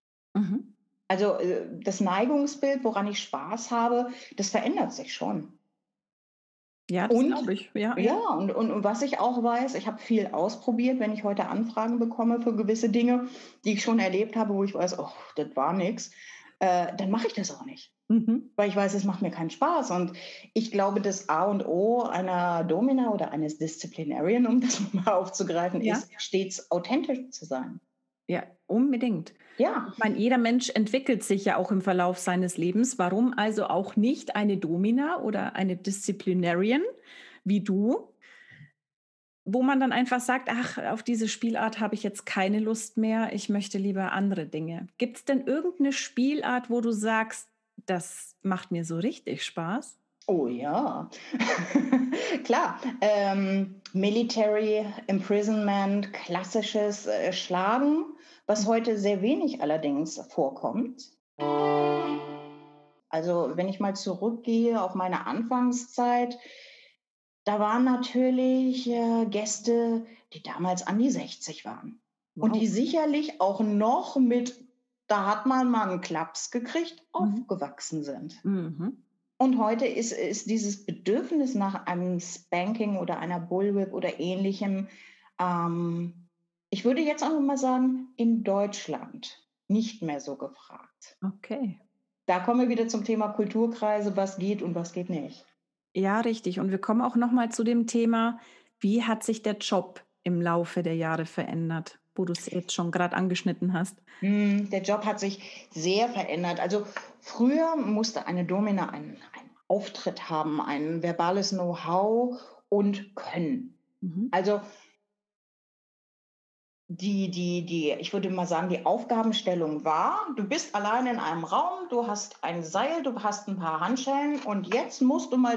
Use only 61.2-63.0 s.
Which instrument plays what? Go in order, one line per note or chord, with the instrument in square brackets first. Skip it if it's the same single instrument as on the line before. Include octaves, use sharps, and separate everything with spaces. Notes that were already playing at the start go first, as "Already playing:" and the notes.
[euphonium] D3 [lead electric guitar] E4
[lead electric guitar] G4
F4
E4
D4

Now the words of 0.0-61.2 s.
Mhm. Also das Neigungsbild, woran ich Spaß habe, das verändert sich schon. Ja, das glaube ich. Ja, ja und, und, und, was ich auch weiß, ich habe viel ausprobiert, wenn ich heute Anfragen bekomme für gewisse Dinge, die ich schon erlebt habe, wo ich weiß, oh, das war nichts äh, dann mache ich das auch nicht. Mhm. Weil ich weiß, es macht mir keinen Spaß. Und ich glaube, das A und O einer Domina oder eines Disziplinarian, um das mal aufzugreifen, ja. ist, stets authentisch zu sein. Ja, unbedingt. Ja. Ich meine, jeder Mensch entwickelt sich ja auch im Verlauf seines Lebens. Warum also auch nicht eine Domina oder eine Disziplinarian wie du, wo man dann einfach sagt, ach, auf diese Spielart habe ich jetzt keine Lust mehr, ich möchte lieber andere Dinge. Gibt es denn irgendeine Spielart, wo du sagst, das macht mir so richtig Spaß? Oh ja, klar. Ähm, Military Imprisonment, klassisches äh, Schlagen, was heute sehr wenig allerdings vorkommt.